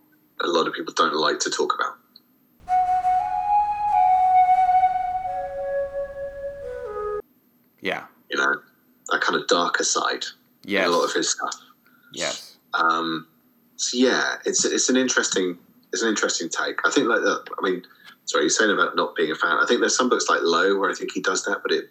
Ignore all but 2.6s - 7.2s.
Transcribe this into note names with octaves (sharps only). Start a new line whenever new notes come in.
F#5
F#5
F#5
G#5
G#5
F#5
C#5
B4
G#4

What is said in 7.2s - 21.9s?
Yeah. You know, that kind of darker side Yeah. a lot of his stuff. Yes. Um, so yeah, it's it's an interesting it's an interesting take. I think like the, I mean, sorry, you're saying about not being a fan. I think there's some books like Low where I think he does that, but it